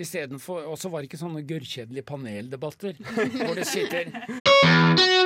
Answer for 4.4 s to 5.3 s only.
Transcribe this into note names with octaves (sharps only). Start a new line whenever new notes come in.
C#5
E2
F#4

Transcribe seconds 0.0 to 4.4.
Istedenfor Og så var det ikke sånne gørrkjedelige paneldebatter hvor det sitter